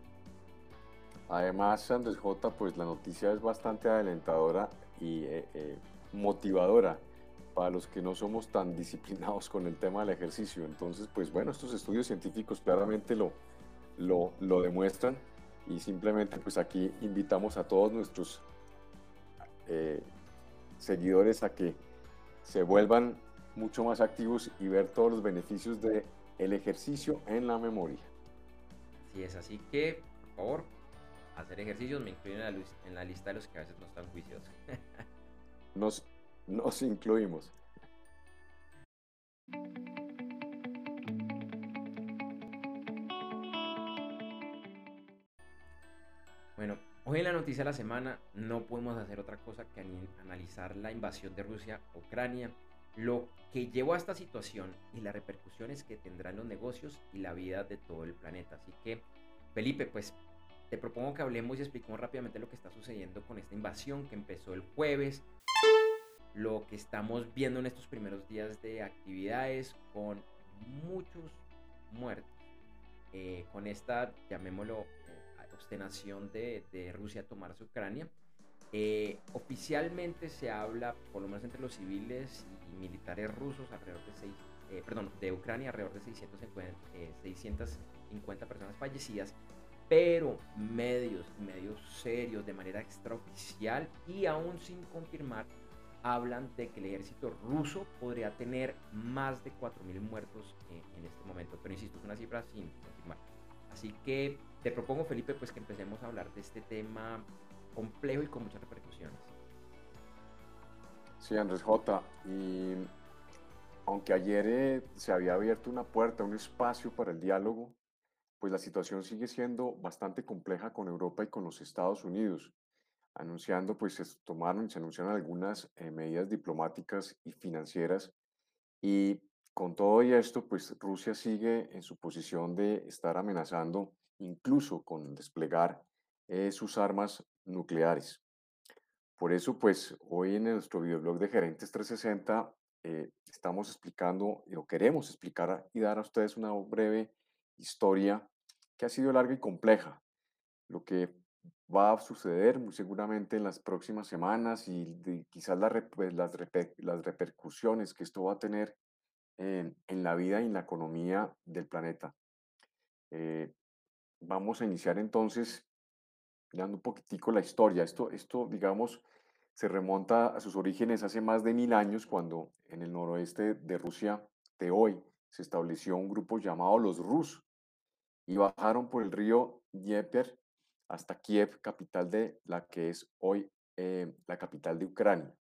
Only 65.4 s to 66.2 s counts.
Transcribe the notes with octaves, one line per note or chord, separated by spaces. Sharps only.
C6
A5
A4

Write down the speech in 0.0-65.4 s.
Además, Andrés J, pues la noticia es bastante adelantadora y eh, eh, motivadora para los que no somos tan disciplinados con el tema del ejercicio. Entonces, pues bueno, estos estudios científicos claramente lo, lo, lo demuestran y simplemente pues aquí invitamos a todos nuestros eh, seguidores a que se vuelvan mucho más activos y ver todos los beneficios del el ejercicio en la memoria. Así es, así que, por favor, hacer ejercicios me incluyen en la, lista de los que a veces no están juiciosos. nos, nos incluimos. Bueno, Hoy en la noticia de la semana no podemos hacer otra cosa que analizar la invasión de Rusia a Ucrania, lo que llevó a esta situación y las repercusiones que tendrán los negocios y la vida de todo el planeta. Así que, Felipe, pues te propongo que hablemos y expliquemos rápidamente lo que está sucediendo con esta invasión que empezó el jueves,